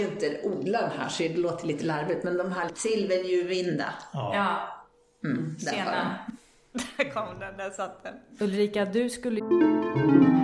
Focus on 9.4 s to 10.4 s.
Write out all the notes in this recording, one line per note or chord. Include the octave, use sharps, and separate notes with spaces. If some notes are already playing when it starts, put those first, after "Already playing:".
Already playing: A3 C4
F4
A3 D#4
F4
C#3 D#4
D#3
C#4
F3
D#3 C4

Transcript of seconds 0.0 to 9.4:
inte odlad här så det låter lite larvigt, men de här silverljuvvinda. Ja. Ja, Mm, tjena. Där kom den, där satt den. Ulrika, du skulle